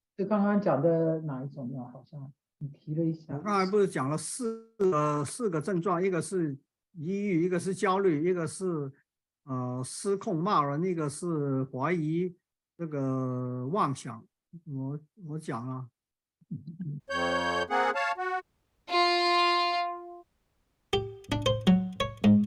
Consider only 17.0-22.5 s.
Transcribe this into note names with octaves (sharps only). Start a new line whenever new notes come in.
F2 C#5 G6
A#3 C4 G#4 F#5
C#5 F5 A5
F#4
F4
G4
D4
C5
F#3
C#5
G#2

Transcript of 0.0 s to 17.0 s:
就刚刚讲的哪一种药？好像你提了一下我。刚才不是讲了四个四个症状，一个是抑郁，一个是焦虑，一个是呃失控骂人，一个是怀疑这个妄想。我我讲了，